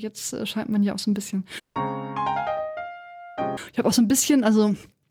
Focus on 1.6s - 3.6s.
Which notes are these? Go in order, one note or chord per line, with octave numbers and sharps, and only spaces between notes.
C#3 G#3 C4 A#5 C#6
G#5 C6
G5 A#5
F5 G#5
D#5 G5
D#5
F5
C3 F3 G#3 C#4 D#5 G5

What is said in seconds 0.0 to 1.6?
jetzt äh, scheint man ja auch so ein bisschen.